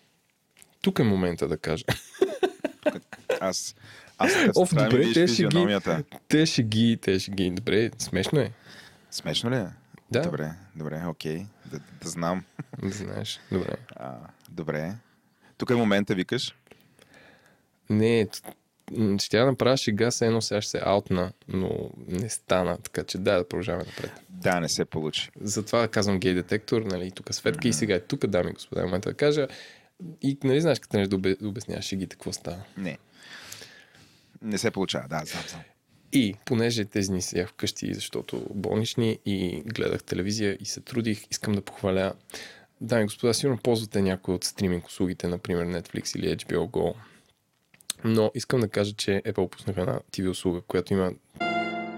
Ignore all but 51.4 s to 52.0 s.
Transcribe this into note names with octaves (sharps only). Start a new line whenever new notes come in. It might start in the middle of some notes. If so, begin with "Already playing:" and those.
Already playing: A2 F3 G#3 B3 F5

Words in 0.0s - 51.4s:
Тук е момента да кажа. Аз, аз като Оф, добре, те ще ги, те ще ги, те ще ги. Добре, смешно е. Смешно ли е? Да. Добре, добре, окей. Да, да знам. Да знаеш. Добре. А, добре. Тук е момента, викаш. Не, ще я направя шега, се едно сега ще се аутна, но не стана, така че да, да продължаваме напред. Да, не се получи. Затова казвам гей детектор, нали, тук Светка и сега е тук, дами и господа, момента да кажа. И нали знаеш, като нещо да обясняваш шегите, какво става. Не. Не се получава, да, знам, знам. И понеже тези дни седях вкъщи, защото болнични и гледах телевизия и се трудих, искам да похваля. Дами и господа, сигурно ползвате някои от стриминг услугите, например Netflix или HBO Go. Но искам да кажа, че Apple пуснаха една TV услуга, която има